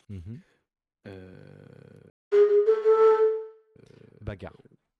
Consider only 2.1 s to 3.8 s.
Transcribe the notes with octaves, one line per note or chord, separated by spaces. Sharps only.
G#4
G#4
A4
A4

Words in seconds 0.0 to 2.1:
mhm. Euh,